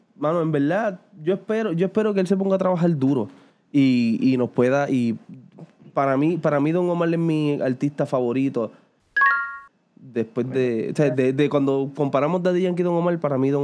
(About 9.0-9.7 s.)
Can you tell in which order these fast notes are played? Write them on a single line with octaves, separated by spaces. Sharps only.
G#6 C#6 A#6 F6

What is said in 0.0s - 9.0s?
Mano, en verdad, yo espero, yo espero que él se ponga a trabajar duro y, y nos pueda. Y para mí, para mí Don Omar es mi artista favorito.